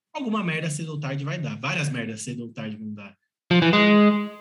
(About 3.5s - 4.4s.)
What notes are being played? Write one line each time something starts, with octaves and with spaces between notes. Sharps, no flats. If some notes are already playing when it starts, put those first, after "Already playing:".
F3
E3
G#3